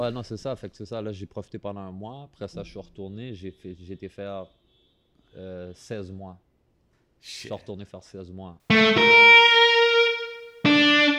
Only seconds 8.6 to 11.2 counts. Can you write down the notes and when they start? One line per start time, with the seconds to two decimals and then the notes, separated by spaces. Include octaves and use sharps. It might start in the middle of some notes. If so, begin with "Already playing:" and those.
8.70 A3
8.98 A#4
10.66 D4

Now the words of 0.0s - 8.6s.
Ouais, non, c'est ça. Fait que c'est ça. Là, j'ai profité pendant un mois. Après ça, je suis retourné. J'ai fait, été faire euh, 16 mois. Je suis retourné faire 16 mois.